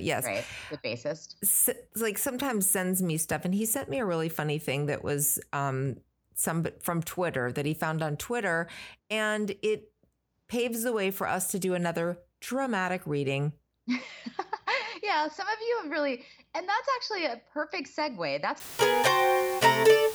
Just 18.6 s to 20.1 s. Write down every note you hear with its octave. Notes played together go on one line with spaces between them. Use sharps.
B3 G#4 A#4
F#4 C5 G5 A5
C3 A3 E4 A#5
A4 D5